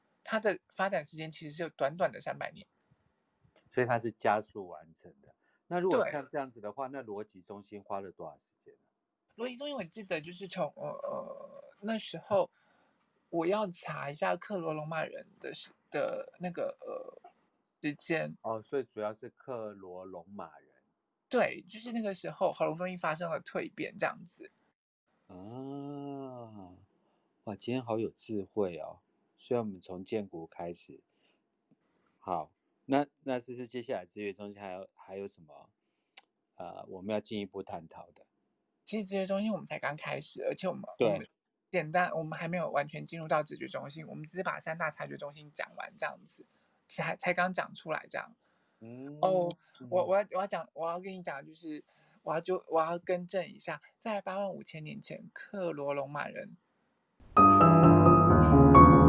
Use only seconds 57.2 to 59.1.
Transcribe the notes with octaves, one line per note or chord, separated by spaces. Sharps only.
G2 D#6
E3 E6
G1 E6
G1 D#6
D#2
C#3
E1 C#6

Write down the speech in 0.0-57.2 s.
它的发展时间其实是有短短的三百年。所以它是加速完成的。那如果像这样子的话，那逻辑中心花了多少时间呢？逻辑中心我记得就是从呃呃那时候，我要查一下克罗龙马人的时的那个呃时间。哦，所以主要是克罗龙马人。对，就是那个时候喉咙中心发生了蜕变，这样子。啊，哇，今天好有智慧哦！所以我们从建国开始，好。那那是不是接下来资源中心还有还有什么？呃，我们要进一步探讨的。其实直觉中心我们才刚开始，而且我们对简单，我们还没有完全进入到直觉中心，我们只是把三大察觉中心讲完这样子，才才刚讲出来这样。嗯哦，我我要我要讲，我要跟你讲，就是我要就我要更正一下，在八万五千年前，克罗龙马人